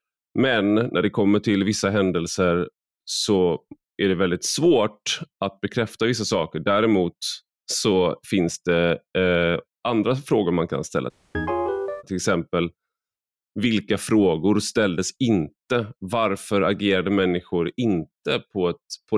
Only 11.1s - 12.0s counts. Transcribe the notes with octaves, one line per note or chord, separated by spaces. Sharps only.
E2 D#4 G#4 G#6
F4 G#4 C#5 G#5 C6
G4 B4
D5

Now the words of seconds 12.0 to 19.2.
Till exempel, vilka frågor ställdes inte? Varför agerade människor inte på, ett, på